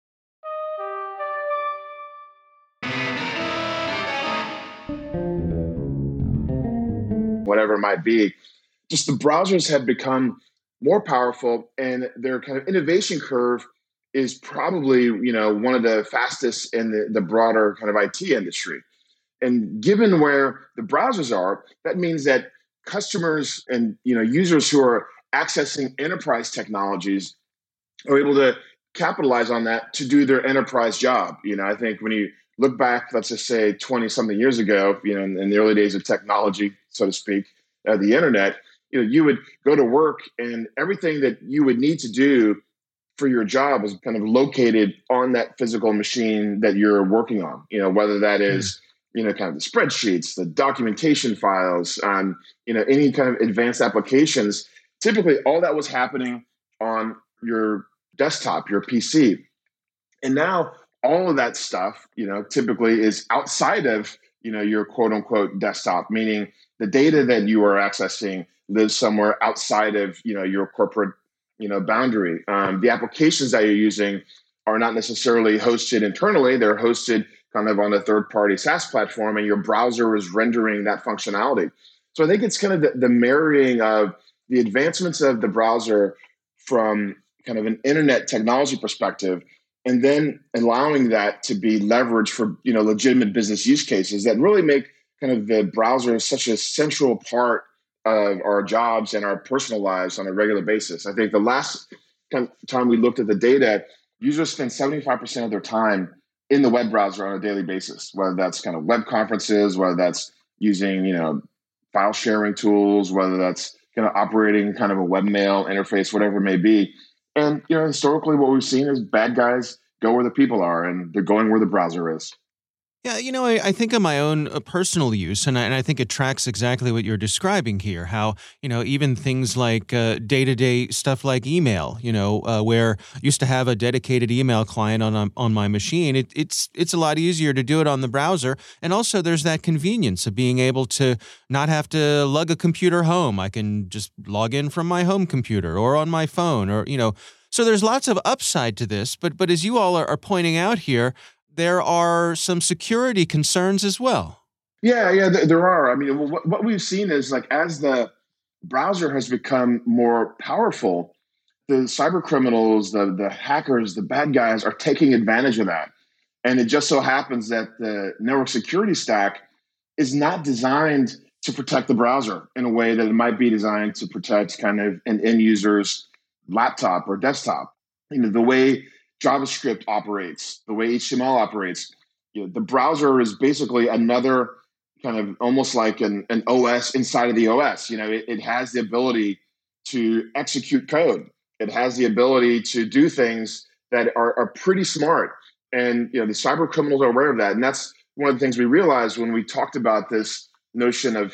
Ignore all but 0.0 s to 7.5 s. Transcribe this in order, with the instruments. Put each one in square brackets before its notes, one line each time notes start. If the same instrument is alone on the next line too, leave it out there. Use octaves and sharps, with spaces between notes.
[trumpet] D#5
G4
D5
D6
[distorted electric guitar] C3 B3
D4 A#4
G#3 E4
D4 G4
C#5 G#5
A3 D#4
[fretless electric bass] D4
F3
E2
E2
C#2
F1
D2
C3
A#3
G#2
A3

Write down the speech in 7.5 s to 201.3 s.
whatever it might be. Just the browsers have become more powerful and their kind of innovation curve is probably, you know, one of the fastest in the, the broader kind of IT industry. And given where the browsers are, that means that customers and you know users who are accessing enterprise technologies are able to capitalize on that to do their enterprise job. You know, I think when you look back, let's just say 20 something years ago, you know, in, in, the early days of technology, so to speak, uh, the internet, you know, you would go to work and everything that you would need to do for your job was kind of located on that physical machine that you're working on, you know, whether that hmm. you know, kind of the spreadsheets, the documentation files, um, you know, any kind of advanced applications. Typically, all that was happening on your desktop, your PC. And now all of that stuff, you know, typically is outside of, you know, your quote unquote desktop, meaning the data that you are accessing lives somewhere outside of, you know, your corporate, you know, boundary. Um, the applications that you're using are not necessarily hosted internally. They're hosted kind of on a third party SaaS platform and your browser is rendering that functionality. So I think it's kind of the, the marrying of the advancements of the browser from kind of an internet technology perspective and then allowing that to be leveraged for you know legitimate business use cases that really make kind of the browser such a central part of our jobs and our personal lives on a regular basis. I think the last time we looked at the data users spend 75% of their time in the web browser on a daily basis whether that's kind of web conferences whether that's using you know file sharing tools whether that's kind of operating kind of a webmail interface whatever it may be and you know, historically, what we've seen is bad guys go where the people are, and they're going where the browser is. Yeah, you know, I, I think of my own uh, personal use, and I, and I think it tracks exactly what you're describing here. How you know even things like day to day stuff like email, you know, uh, where used to have a dedicated email client on um, on my machine. It, it's it's a lot easier to do it on the browser, and also there's that convenience of being able to not have to lug a computer home. I can just log in from my home computer or on my phone, or you know. So there's lots of upside to this, but but as you all are, are pointing out here, there are some security concerns as well. Yeah, yeah, there are. I mean, what, what we've seen is like as the browser has become more powerful, the cyber criminals, the the hackers, the bad guys are taking advantage of that. And it just so happens that the network security stack is not designed to protect the browser in a way that it might be designed to protect kind of an end user's laptop or desktop. You know, the way JavaScript operates, the way HTML operates. You know, the browser is basically another kind of almost like an, an OS inside of the OS. You know, it, it has the ability to execute code. It has the ability to do things that are, are pretty smart. And you know, the cyber criminals are aware of that. And that's one of the things we realized when we talked about this notion of